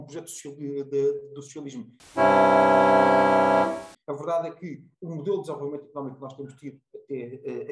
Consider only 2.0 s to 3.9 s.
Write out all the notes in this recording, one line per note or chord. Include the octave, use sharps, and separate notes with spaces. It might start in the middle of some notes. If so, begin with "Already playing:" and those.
G2 C3 C#4 E4